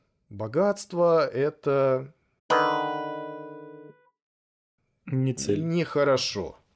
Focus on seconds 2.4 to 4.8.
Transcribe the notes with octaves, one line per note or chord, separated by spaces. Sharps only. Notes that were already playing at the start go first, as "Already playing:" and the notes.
D3 D#3 B4